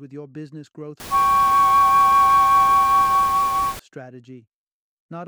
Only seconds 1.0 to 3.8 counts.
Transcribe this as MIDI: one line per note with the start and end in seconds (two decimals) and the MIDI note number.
1.11 3.68 79
1.11 3.68 85